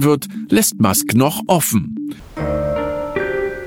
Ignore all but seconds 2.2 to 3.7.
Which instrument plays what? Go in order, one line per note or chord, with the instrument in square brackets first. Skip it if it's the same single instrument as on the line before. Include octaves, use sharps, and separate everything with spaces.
[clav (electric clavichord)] D2 D#3 D#4 [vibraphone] C5 D5 E6
[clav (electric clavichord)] D4 A#4
[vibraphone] F#4 C5 [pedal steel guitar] G4 G6